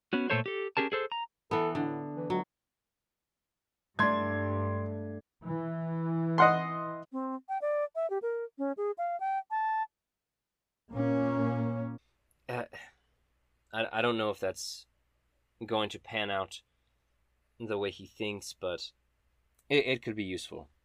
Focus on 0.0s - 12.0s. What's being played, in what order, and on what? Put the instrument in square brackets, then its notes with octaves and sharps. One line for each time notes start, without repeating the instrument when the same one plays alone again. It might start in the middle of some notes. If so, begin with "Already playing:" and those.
[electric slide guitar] B3 C#4 F#4
A#2 A3 B3 A4 C5 C#5
G4 A4
C#4 G4 G#4 A#4 A5
G#4 A4 C5
A#5
[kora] E3 B3 [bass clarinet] A4
[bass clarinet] A2 [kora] D3
[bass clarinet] E3
[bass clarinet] C#2 [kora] F#3
[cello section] G2 [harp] A3 D4 [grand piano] C6 G#6
[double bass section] E3
[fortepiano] D#5 F#5 C6
[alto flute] C4
G5
D5
E5
G4
A#4
C#4
G#4
F5
G5
A5
[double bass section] A#2 A#3 C#4